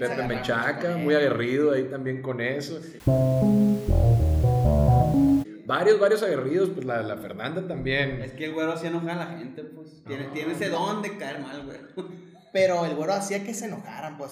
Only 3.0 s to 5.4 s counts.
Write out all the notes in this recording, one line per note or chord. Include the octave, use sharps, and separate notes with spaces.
C3
G#3
E1
A#2
D#2
B2
D2
B2
D#3
C#4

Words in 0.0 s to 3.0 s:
Pepe Menchaca, muy aguerrido ahí también con eso.